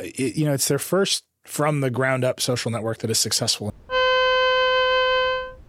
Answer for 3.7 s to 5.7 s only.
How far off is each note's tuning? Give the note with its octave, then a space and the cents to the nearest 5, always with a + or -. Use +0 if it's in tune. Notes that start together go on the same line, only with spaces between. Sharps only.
C5 -35